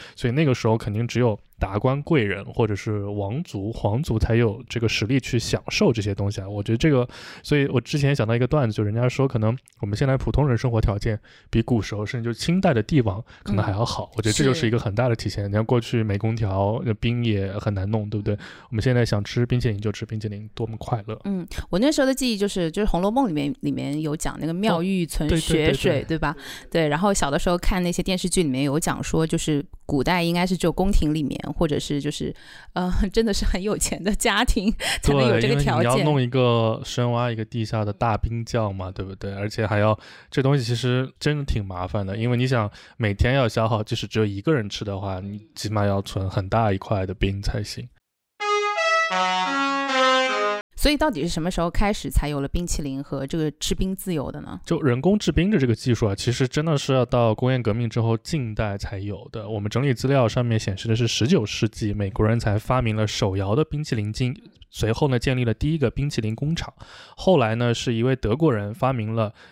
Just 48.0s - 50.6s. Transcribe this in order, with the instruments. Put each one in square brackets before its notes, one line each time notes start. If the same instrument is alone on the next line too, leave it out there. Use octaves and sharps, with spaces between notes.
[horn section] G#4
E5
F#3
C#4
C4
G#3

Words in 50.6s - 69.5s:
所以到底是什么时候开始才有了冰淇淋和这个制冰自由的呢？就人工制冰的这个技术啊，其实真的是要到工业革命之后近代才有的。我们整理资料上面显示的是十九世纪美国人才发明了手摇的冰淇淋机，随后呢建立了第一个冰淇淋工厂。后来呢是一位德国人发明了